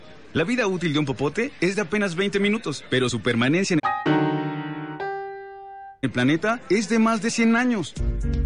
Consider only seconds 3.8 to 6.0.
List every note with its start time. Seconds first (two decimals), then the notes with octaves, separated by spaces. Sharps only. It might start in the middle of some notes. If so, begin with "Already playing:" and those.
3.83 G5 G#5 D#6 A#6
4.06 D3 D#3 F#3 D#4 F#4
5.00 G4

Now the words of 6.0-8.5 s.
el planeta es de más de 100 años.